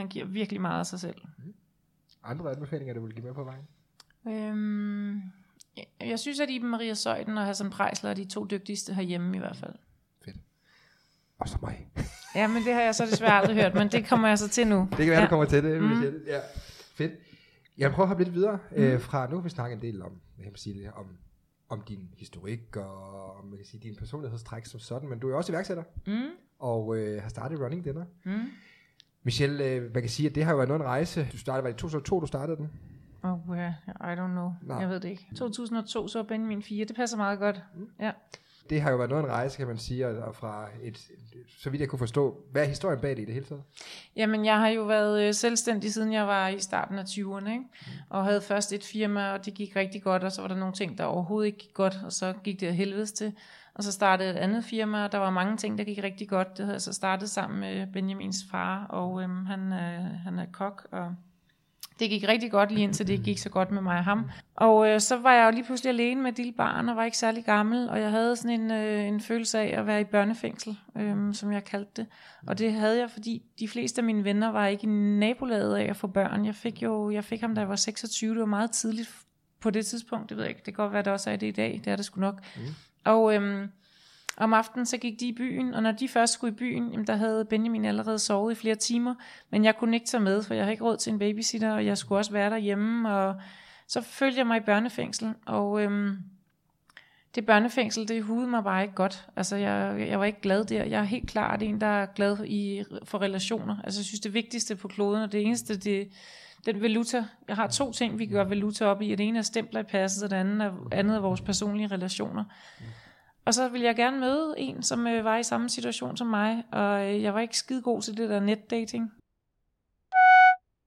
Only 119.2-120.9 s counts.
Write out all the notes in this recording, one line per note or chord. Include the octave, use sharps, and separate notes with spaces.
F#5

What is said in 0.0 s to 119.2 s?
Han giver virkelig meget af sig selv. Andre anbefalinger, du vil give med på vejen? Øhm, jeg- jeg synes, at Iben Maria Søjden og Hassan Prejsler er de to dygtigste herhjemme i hvert fald. Fedt. Og så mig. Ja, men det har jeg så desværre aldrig hørt, men det kommer jeg så til nu. Det kan være, ja. du kommer til det, Michelle. Ja. Fedt. Jeg vil prøve at hoppe lidt videre mm. øh, fra, nu har vi snakket en del om, hvad kan man sige, det, om, om din historik og om, man kan sige, din personlighedstræk som sådan, men du er også iværksætter Mm, og øh, har startet Running Dinner. mm. Michelle, øh, man kan sige, at det har jo været noget en rejse. Du startede, var det i 2002, du startede den? Oh, yeah, I don't know. Nej. Jeg ved det ikke. 2002, så var Benjamin 4. Det passer meget godt. Ja. Det har jo været noget af en rejse, kan man sige, og, fra et, så vidt jeg kunne forstå, hvad er historien bag det i det hele taget? Jamen, jeg har jo været øh, selvstændig, siden jeg var i starten af 20'erne, ikke? og havde først et firma, og det gik rigtig godt, og så var der nogle ting, der overhovedet ikke gik godt, og så gik det af helvedes til. Og så startede et andet firma, og der var mange ting, der gik rigtig godt. Det havde jeg så startet sammen med Benjamins far, og øhm, han, øh, han er kok, og det gik rigtig godt lige indtil det gik så godt med mig og ham. Og øh, så var jeg jo lige pludselig alene med et lille barn, og var ikke særlig gammel, og jeg havde sådan en, øh, en følelse af at være i børnefængsel, øh, som jeg kaldte det. Og det havde jeg, fordi de fleste af mine venner var ikke i nabolaget af at få børn. Jeg fik jo jeg fik ham, da jeg var 26, det var meget tidligt på det tidspunkt, det ved jeg ikke, det kan godt være, det også er det i dag, det er det sgu nok. Mm. Og øhm, om aftenen så gik de i byen, og når de først skulle i byen, jamen, der havde Benjamin allerede sovet i flere timer, men jeg kunne ikke tage med, for jeg havde ikke råd til en babysitter, og jeg skulle også være derhjemme, og så følte jeg mig i børnefængsel, og øhm, det børnefængsel, det hudede mig bare ikke godt. Altså, jeg, jeg var ikke glad der. Jeg er helt klart en, der er glad i, for relationer. Altså, jeg synes, det vigtigste på kloden, og det eneste, det, den valuta, jeg har to ting, vi gør valuta op i, det ene er stempler i passet, og det andet er, andet er vores personlige relationer. Og så ville jeg gerne møde en, som øh, var i samme situation som mig, og øh, jeg var ikke skide god til det der netdating.